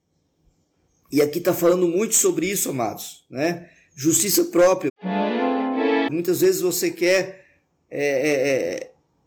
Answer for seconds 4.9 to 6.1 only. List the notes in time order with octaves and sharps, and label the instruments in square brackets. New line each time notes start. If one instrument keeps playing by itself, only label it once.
[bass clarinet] F#3 [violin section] A3 D4 F4 G#4 B4
[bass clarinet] G3
G#3
A#3
C4
[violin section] A#3 C#4 E4 A4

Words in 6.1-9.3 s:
Muitas vezes você quer é, é, é,